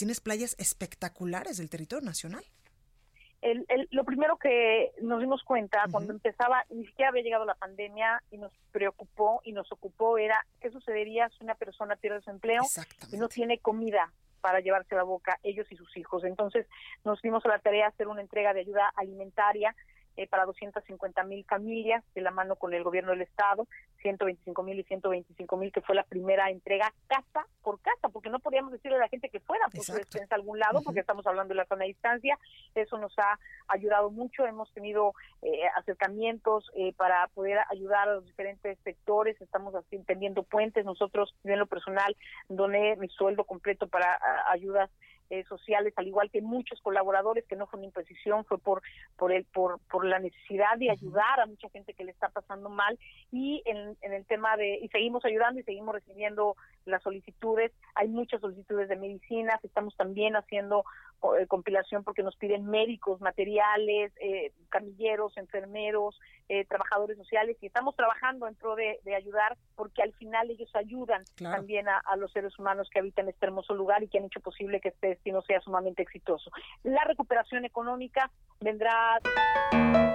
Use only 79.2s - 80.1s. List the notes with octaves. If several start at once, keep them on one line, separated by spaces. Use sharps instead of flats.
B4
A5
C#5
D#2
E5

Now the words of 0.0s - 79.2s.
tienes playas espectaculares del territorio nacional el, lo primero que nos dimos cuenta cuando empezaba, ni siquiera había llegado la pandemia y nos preocupó y nos ocupó era qué sucedería si una persona pierde su empleo y no tiene comida para llevarse la boca ellos y sus hijos. Entonces nos dimos a la tarea de hacer una entrega de ayuda alimentaria eh, para 250 mil familias de la mano con el gobierno del estado. 125 mil y 125 mil, que fue la primera entrega casa por casa, porque no podíamos decirle a la gente que fuera por su despensa a algún lado, porque estamos hablando de la zona de distancia. Eso nos ha ayudado mucho. Hemos tenido eh, acercamientos eh, para poder ayudar a los diferentes sectores. Estamos así, tendiendo puentes. Nosotros, yo en lo personal, doné mi sueldo completo para ayudas eh, sociales, al igual que muchos colaboradores, que no fue una imposición, fue por por el por por la necesidad de ayudar a mucha gente que le está pasando mal. Y en, en el tema de y seguimos ayudando y seguimos recibiendo las solicitudes, hay muchas solicitudes de medicinas, estamos también haciendo compilación porque nos piden médicos, materiales, eh, camilleros, enfermeros, eh, trabajadores sociales y estamos trabajando en pro de, ayudar porque al final ellos ayudan también a, los seres humanos que habitan este hermoso lugar y que han hecho posible que este destino sea sumamente exitoso. La recuperación económica vendrá